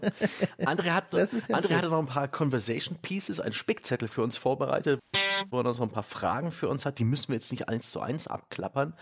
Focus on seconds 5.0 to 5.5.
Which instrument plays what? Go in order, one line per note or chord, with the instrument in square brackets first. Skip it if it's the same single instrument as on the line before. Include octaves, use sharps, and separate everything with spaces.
[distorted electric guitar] G3